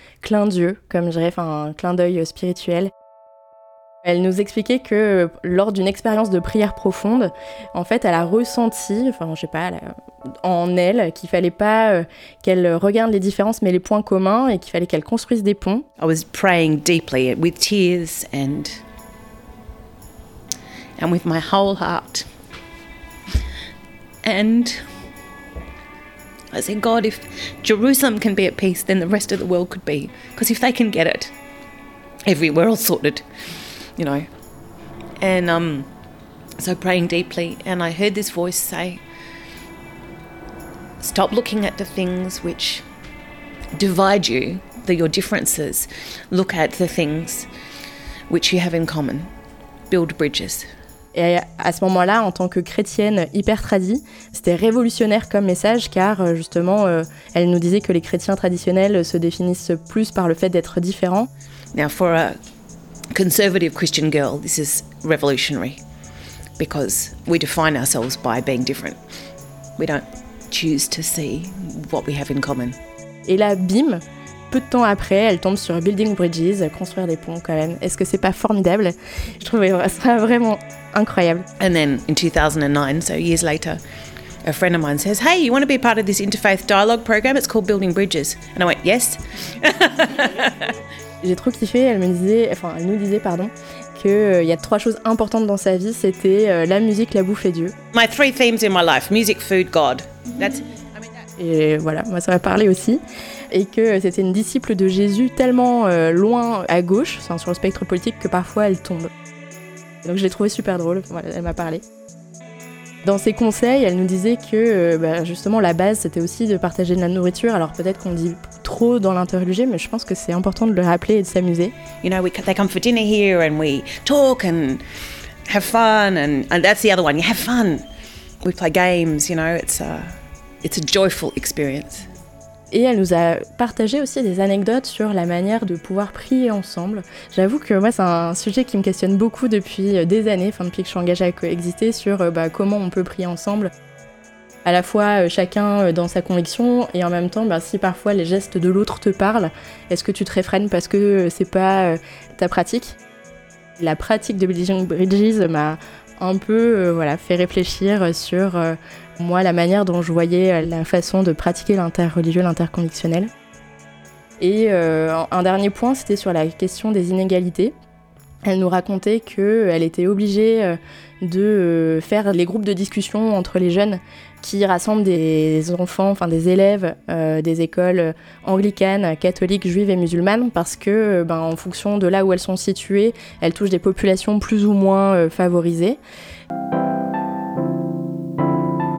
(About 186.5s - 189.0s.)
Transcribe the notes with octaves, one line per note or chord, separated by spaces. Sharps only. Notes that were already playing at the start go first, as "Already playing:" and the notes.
Already playing: E3 G3 C4 E4 F5 G5
E3 G3 C4 E4 G5
A5
D3 F3 C4 E4
D3 F3 C4 E4 B5
A5